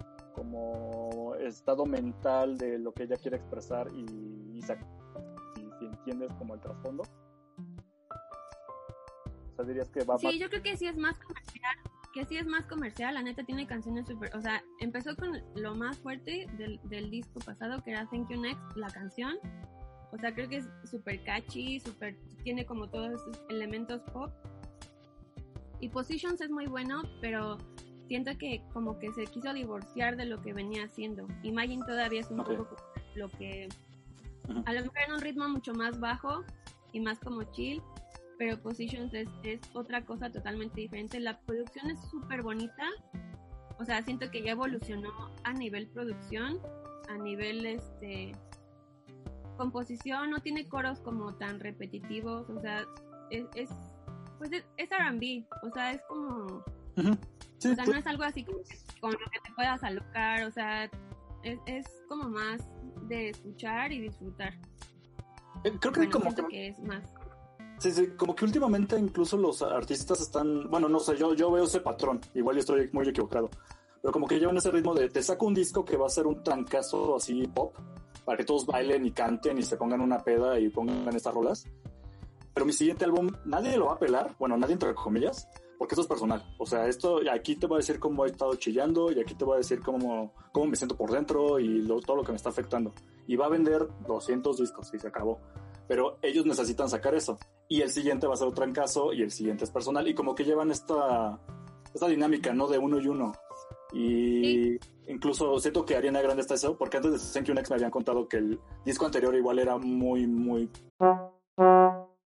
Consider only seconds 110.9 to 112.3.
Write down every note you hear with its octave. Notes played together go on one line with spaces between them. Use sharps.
F#3
F#3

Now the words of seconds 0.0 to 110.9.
como estado mental de lo que ella quiere expresar y, y si, entiendes como el trasfondo. O sea, dirías que va Sí, yo creo que sí es más comercial. Que sí es más comercial. La neta tiene canciones súper. O sea, empezó con lo más fuerte del, del disco pasado, que era Thank You Next, la canción. O sea, creo que es súper catchy, súper. Tiene como todos esos elementos pop. Y Positions es muy bueno, pero siento que como que se quiso divorciar de lo que venía haciendo. Imagine todavía es un poco lo que. A lo mejor en un ritmo mucho más bajo y más como chill pero Positions es, es otra cosa totalmente diferente. La producción es súper bonita. O sea, siento que ya evolucionó a nivel producción, a nivel este composición, no tiene coros como tan repetitivos, o sea, es, es pues es, es R&B, o sea, es como. Sí, o sea, sí. no es algo así como con lo que te puedas alocar, o sea, es, es como más de escuchar y disfrutar. Eh, Creo que Bueno, como siento que, que es más. Sí, sí, como que últimamente incluso los artistas están, bueno, no sé, yo, yo veo ese patrón, igual yo estoy muy equivocado, pero como que llevan ese ritmo de te saco un disco que va a ser un trancazo así pop, para que todos bailen y canten y se pongan una peda y pongan estas rolas. Pero mi siguiente álbum, nadie lo va a pelar, bueno, nadie entre comillas, porque esto es personal. O sea, esto, aquí te voy a decir cómo he estado chillando y aquí te voy a decir cómo, cómo me siento por dentro y lo- todo lo que me está afectando. Y va a vender 200 discos y se acabó. Pero ellos necesitan sacar eso. Y el siguiente va a ser otro trancazo y el siguiente es personal. Y como que llevan esta, esta dinámica, ¿no? De uno y uno. Y incluso siento que Ariana Grande está eso, porque antes de Thank You Next me habían contado que el disco anterior igual era muy, muy,